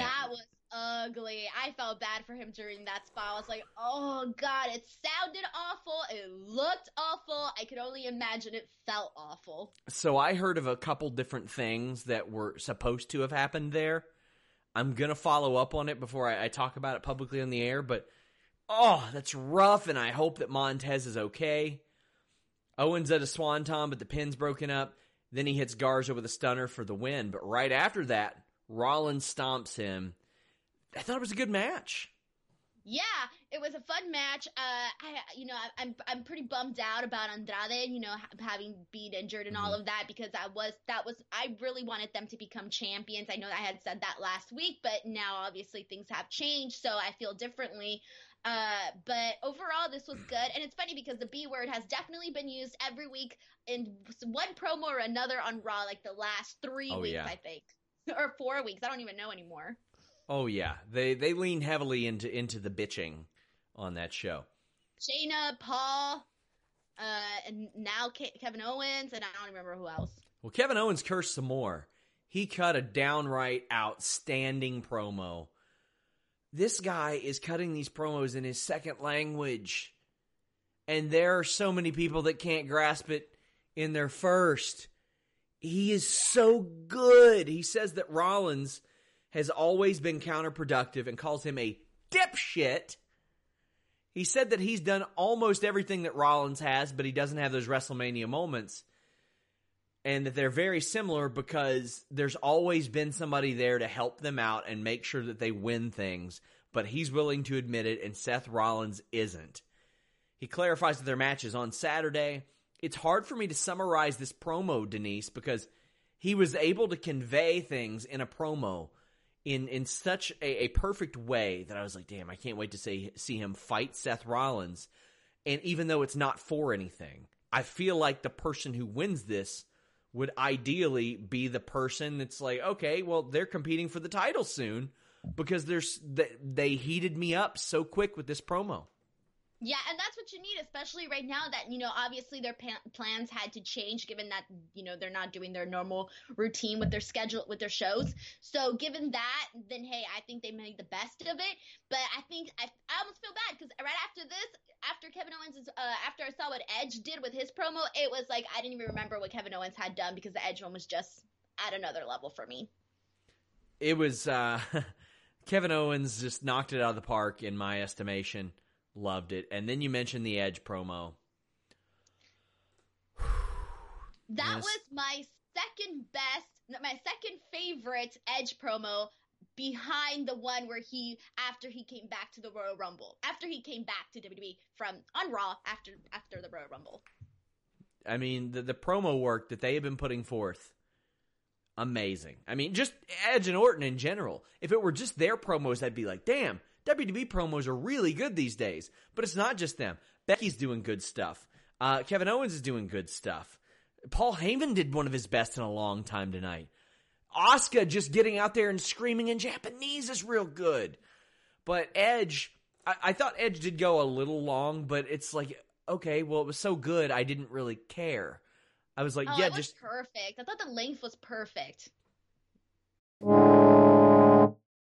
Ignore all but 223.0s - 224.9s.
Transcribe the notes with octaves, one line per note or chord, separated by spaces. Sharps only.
A2 D3 G#3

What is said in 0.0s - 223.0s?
That was ugly. I felt bad for him during that spot. I was like, oh god, it sounded awful. It looked awful. I could only imagine it felt awful. So I heard of a couple different things that were supposed to have happened there. I'm gonna follow up on it before I, I talk about it publicly on the air, but oh, that's rough, and I hope that Montez is okay. Owens at a swan swanton, but the pin's broken up. Then he hits Garza with a stunner for the win. But right after that, Rollins stomps him I thought it was a good match. Yeah, it was a fun match. Uh, I, you know, I, I'm I'm pretty bummed out about Andrade, you know, ha- having been injured and all of that because I was that was I really wanted them to become champions. I know I had said that last week, but now obviously things have changed, so I feel differently. Uh, but overall, this was good, and it's funny because the B word has definitely been used every week in one promo or another on Raw, like the last three Oh, weeks, yeah. I think, or four weeks. I don't even know anymore. Oh yeah, they they lean heavily into into the bitching on that show. Shayna, Paul, uh, and now Ke- Kevin Owens, and I don't remember who else. Well, Kevin Owens cursed some more. He cut a downright outstanding promo. This guy is cutting these promos in his second language. And there are so many people that can't grasp it in their first. He is so good. He says that Rollins has always been counterproductive and calls him a dipshit. He said that he's done almost everything that Rollins has, but he doesn't have those WrestleMania moments and that they're very similar because there's always been somebody there to help them out and make sure that they win things, but he's willing to admit it and Seth Rollins isn't. He clarifies that their match is on Saturday. It's hard for me to summarize this promo, Denise, because he was able to convey things in a promo in in such a, a perfect way that I was like, damn, I can't wait to see see him fight Seth Rollins. And even though it's not for anything, I feel like the person who wins this would ideally be the person that's like, okay, well, they're competing for the title soon because there's they, they heated me up so quick with this promo. Yeah, and that's what you need, especially right now that, you know, obviously their pa- plans had to change given that, you know, they're not doing their normal routine with their schedule, with their shows. So given that, then hey, I think they made the best of it. But I think, I, I almost feel bad because right after this, after Kevin Owens, uh, after I saw what Edge did with his promo, it was like I didn't even remember what Kevin Owens had done because the Edge one was just at another level for me. It was uh Kevin Owens just knocked it out of the park in my estimation. Loved it. And then you mentioned the Edge promo. That was my second best, my second favorite Edge promo behind the one where he after he came back to the Royal Rumble. After he came back to WWE from on Raw after after the Royal Rumble. I mean, the, the promo work that they have been putting forth, amazing. I mean, just Edge and Orton in general. If it were just their promos, I'd be like, damn, WWE promos are really good these days. But it's not just them. Becky's doing good stuff. Uh, Kevin Owens is doing good stuff. Paul Heyman did one of his best in a long time tonight. Asuka just getting out there and screaming in Japanese is real good. But Edge, I, I thought Edge did go a little long, but it's like, okay, well, it was so good, I didn't really care. I was like, Oh, yeah, it was just perfect. I thought the length was perfect.